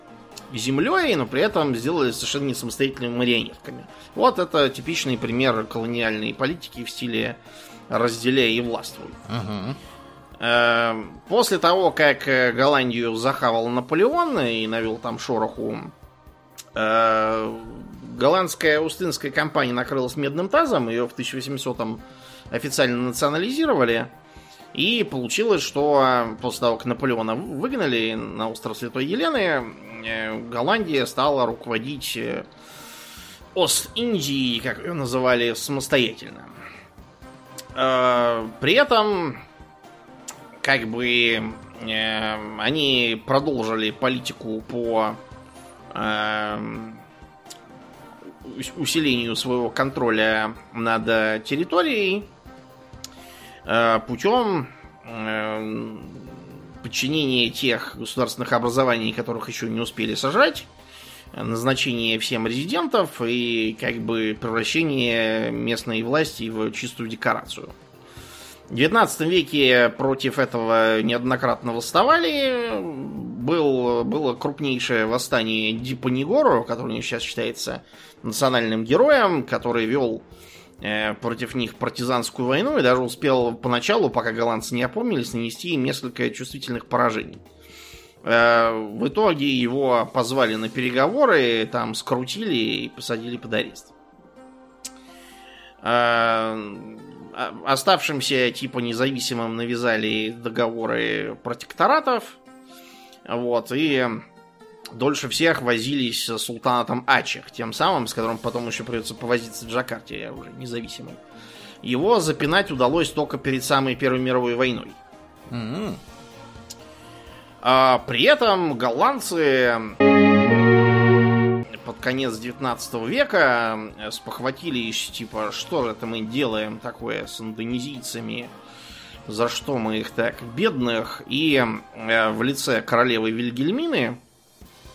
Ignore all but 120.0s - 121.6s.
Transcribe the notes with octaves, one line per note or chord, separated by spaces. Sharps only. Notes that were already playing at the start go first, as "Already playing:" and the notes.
Already playing: G#2 G#3 C#4 G#4 D#5
A#2 A#3 F#4 A#4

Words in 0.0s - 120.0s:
землей, но при этом сделали совершенно не самостоятельными марионетками. Вот это типичный пример колониальной политики в стиле разделяй и властвуй. Угу. После того, как э, Голландию захавал Наполеон и навел там шороху, э, голландская Устинская компания накрылась медным тазом, ее в 1800-м официально национализировали. И получилось, что после того, как Наполеона выгнали на остров Святой Елены, Э, Голландия стала руководить э, Ост-Индией, как ее называли, самостоятельно. Э, при этом, как бы, они продолжили политику по усилению своего контроля над территорией путем подчинение тех государственных образований, которых еще не успели сажать, назначение всем резидентов и как бы превращение местной власти в чистую декорацию. В 19 веке против этого неоднократно восставали. Был, было крупнейшее восстание Дипанигору, который сейчас считается национальным героем, который вел Э, против них партизанскую войну и даже успел поначалу, пока голландцы не опомнились, нанести им несколько чувствительных поражений. Э, в итоге его позвали на переговоры, там скрутили и посадили под арест. Э, оставшимся типа независимым навязали договоры протекторатов. Вот, и дольше всех возились с султанатом Ачех, тем самым, с которым потом еще придется повозиться в Джакарте, уже независимый. Его запинать удалось только перед самой Первой мировой войной. М-м. А при этом голландцы